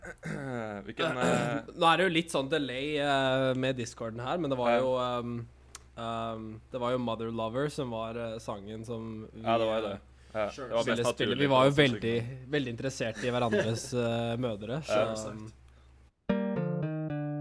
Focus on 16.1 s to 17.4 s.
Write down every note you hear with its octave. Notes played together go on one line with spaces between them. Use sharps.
G3 A#3
D3 F3
D#3
D3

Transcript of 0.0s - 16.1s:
Eh, Hvilken uh... Nå er det jo litt sånn delay uh, med discorden her, men det var jo um, um, Det var jo Mother Lover som var sangen som vi Ja, det var jo det. Ja, Sure. det var spille. Vi var jo veldig, veldig interessert i hverandres mødre, så Ja, um,